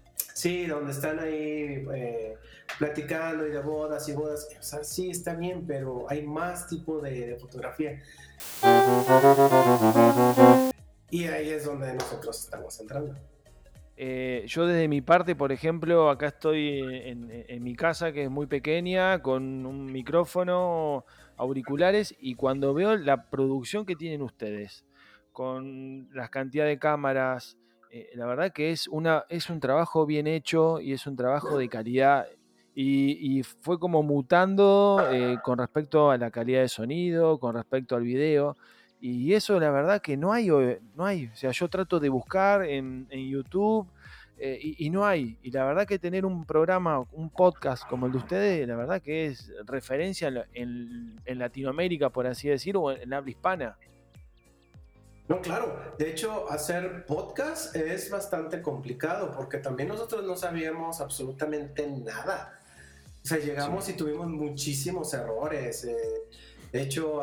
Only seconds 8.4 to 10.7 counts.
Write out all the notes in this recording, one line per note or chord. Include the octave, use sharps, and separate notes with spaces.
A#2 G4
B2
C3 F#4
C#3
C#3
C3 F4
B2
A2
A#2 C#4
B2
B2 C4